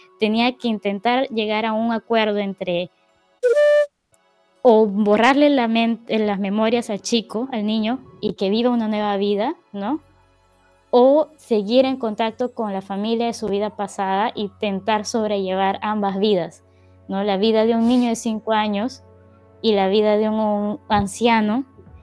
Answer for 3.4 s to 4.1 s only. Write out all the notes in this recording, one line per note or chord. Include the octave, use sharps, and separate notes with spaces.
B4
A#4
D5